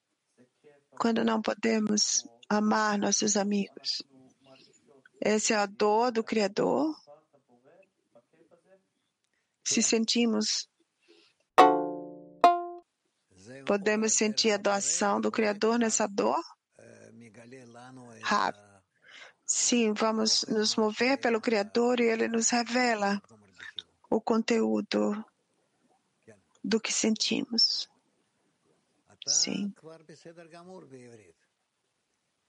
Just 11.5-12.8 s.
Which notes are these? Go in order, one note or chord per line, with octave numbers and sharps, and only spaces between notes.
D3 F3 F#4
F4